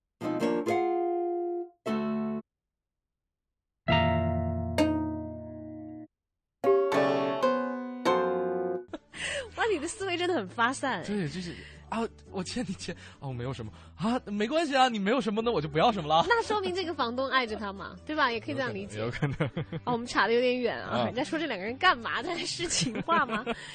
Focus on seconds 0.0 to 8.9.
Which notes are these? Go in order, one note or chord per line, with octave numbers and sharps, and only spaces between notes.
B2 F3 G#3 A3 C4 D#4
D#2 F3 A#3 D4 A4 C#5
F4 G#4 A#4 D5 F5 F#5
D2 A3 F#4 A4 E5
F2 A#2 D#3 E3 E5 F5 A#5
D#4
C#4 G4 F5
B1 C#3 A3 A4 D5
B3 C5
F#2 F3 F#4 A4 C5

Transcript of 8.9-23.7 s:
哇，你的思维真的很发散。对，就是啊，我欠你钱哦，我没有什么啊，没关系啊，你没有什么，那我就不要什么了。那说明这个房东爱着他嘛，对吧？也可以这样理解。有可能。啊，我们查的有点远啊，啊人家说这两个人干嘛在诗情画吗？